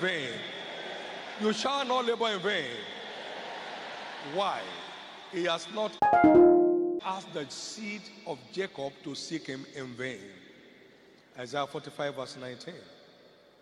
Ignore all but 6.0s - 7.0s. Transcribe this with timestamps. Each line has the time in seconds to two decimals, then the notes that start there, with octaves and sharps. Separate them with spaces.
6.02 G#5
6.13 F5
6.24 D#4
6.35 F4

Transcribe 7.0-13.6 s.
asked the seed of Jacob to seek him in vain. Isaiah 45, verse 19.